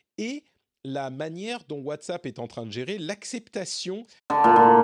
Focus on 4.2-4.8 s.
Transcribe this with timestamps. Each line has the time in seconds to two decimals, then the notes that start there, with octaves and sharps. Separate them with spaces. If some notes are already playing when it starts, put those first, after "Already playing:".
4.30 D3
4.44 A#2
4.56 A#2